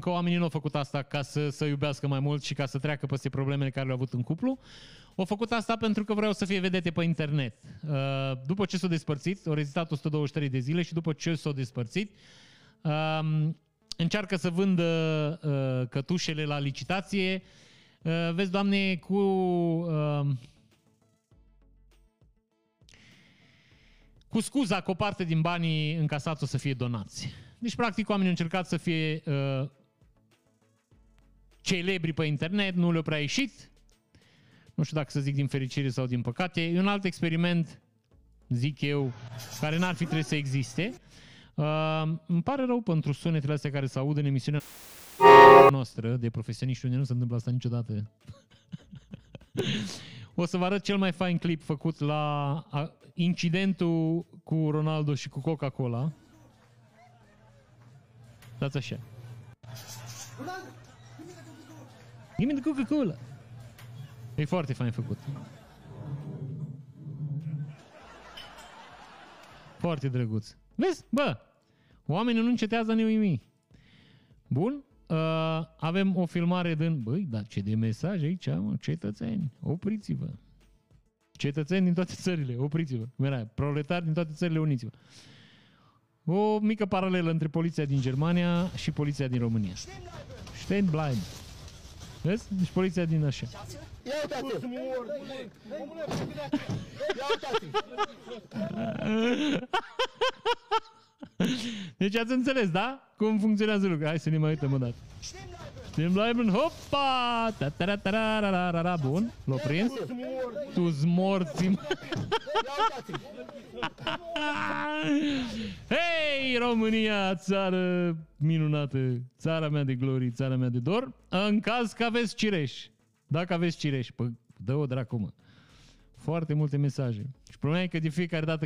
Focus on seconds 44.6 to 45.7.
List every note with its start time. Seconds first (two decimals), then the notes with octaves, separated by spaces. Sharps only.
45.22 C#3 F3 G4 G#4 C#5 A#5